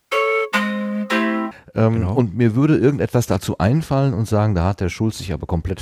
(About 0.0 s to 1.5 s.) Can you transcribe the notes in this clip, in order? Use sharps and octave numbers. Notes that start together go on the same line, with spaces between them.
A4 C#5
G#3 C4 D#6 F#6
A3 C4 E4 G4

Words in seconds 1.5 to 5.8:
Ähm, Genau. Und mir würde irgendetwas dazu einfallen und sagen, da hat der Schulz sich aber komplett